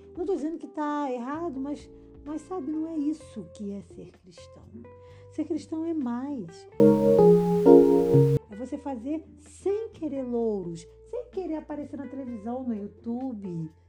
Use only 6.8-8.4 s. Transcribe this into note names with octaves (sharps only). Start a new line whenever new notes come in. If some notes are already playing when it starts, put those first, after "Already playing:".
Already playing: C#3 G#3 D#4 A#4 C#5
F3 G#4
C#4 F4 A#4
C#3